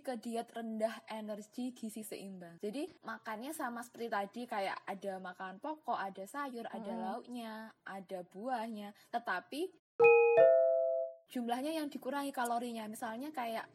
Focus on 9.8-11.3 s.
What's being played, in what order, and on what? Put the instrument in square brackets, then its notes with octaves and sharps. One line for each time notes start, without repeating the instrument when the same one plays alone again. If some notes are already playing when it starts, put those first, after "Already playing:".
[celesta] A#4 G#5 D#7
C5 E5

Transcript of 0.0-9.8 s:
ke diet rendah energi gizi seimbang. Jadi makannya sama seperti tadi kayak ada makan pokok, ada sayur, hmm. ada lauknya, ada buahnya. Tetapi